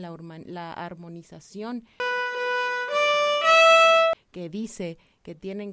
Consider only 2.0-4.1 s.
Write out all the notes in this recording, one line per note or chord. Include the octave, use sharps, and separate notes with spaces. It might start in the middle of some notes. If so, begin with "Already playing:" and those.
Already playing: B4
B4
D5
E5